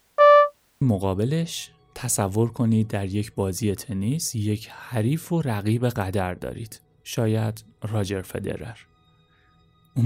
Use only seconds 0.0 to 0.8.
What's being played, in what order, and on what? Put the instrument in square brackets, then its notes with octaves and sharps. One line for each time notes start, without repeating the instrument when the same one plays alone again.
[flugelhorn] D5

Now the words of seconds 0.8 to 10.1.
مقابلش تصور کنید در یک بازی تنیس یک حریف و رقیب قدر دارید. شاید راجر فدرر. اون